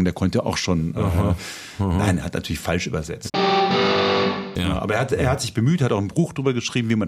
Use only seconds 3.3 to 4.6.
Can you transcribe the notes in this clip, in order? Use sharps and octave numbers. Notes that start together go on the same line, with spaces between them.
F#3 G4
G3 B3